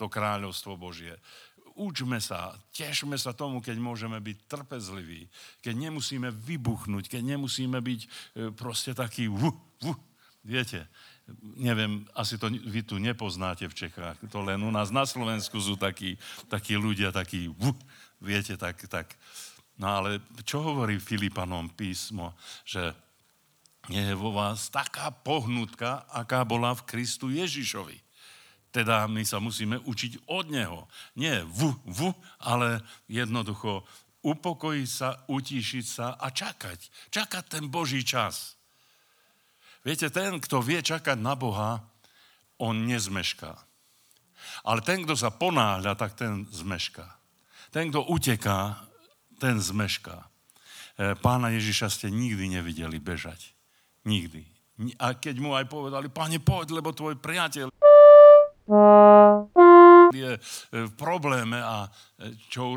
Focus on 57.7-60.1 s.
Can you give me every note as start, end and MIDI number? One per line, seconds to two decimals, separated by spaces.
57.85 58.41 74
58.71 59.40 56
59.58 60.07 65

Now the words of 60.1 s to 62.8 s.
je e, v probléme a e, čo